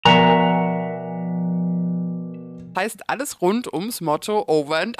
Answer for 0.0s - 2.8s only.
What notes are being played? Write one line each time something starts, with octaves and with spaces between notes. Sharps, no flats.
B2 F3 D5 E5 F#5 A#5 F#6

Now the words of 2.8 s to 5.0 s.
heißt alles rund ums Motto Over and